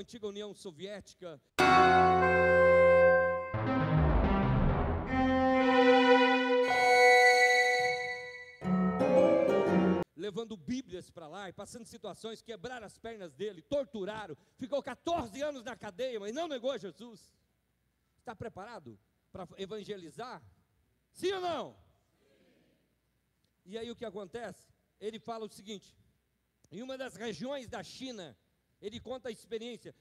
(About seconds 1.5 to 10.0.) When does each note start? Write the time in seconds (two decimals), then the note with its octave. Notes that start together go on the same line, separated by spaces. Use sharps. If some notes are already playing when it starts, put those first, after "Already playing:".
1.59 F2 F#4
2.21 C5
3.54 A2
3.66 C4
3.80 D#3
3.97 D2
4.09 G#1
4.24 G3
4.43 C3
4.56 D1
4.68 E2
5.08 C4
5.52 B4
6.68 B4 F#5 B6 C#7
8.61 D2 F#3
8.99 C#4 C5 D5 F5 G#5
9.16 E4 C#5 D5
9.48 G4 A#4 D5
9.66 F2 E3 F#3 F4